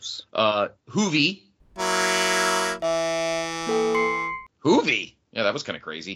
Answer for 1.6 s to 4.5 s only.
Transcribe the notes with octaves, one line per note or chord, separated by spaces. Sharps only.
F#3 A#3 E4
E3 E5
A#3 A4 G5
C6 C7 C#7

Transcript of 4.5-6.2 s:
Hoovy. Yeah, that was kind of crazy.